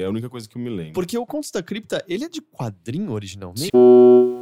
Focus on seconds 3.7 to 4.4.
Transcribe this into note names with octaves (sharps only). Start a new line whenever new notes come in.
B2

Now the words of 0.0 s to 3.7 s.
É a única coisa que eu me lembro. Porque o Contos da Cripta, ele é de quadrinho originalmente?